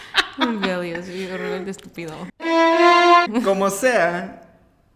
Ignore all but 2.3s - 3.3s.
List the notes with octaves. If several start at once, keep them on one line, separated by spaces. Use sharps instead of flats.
E4
F4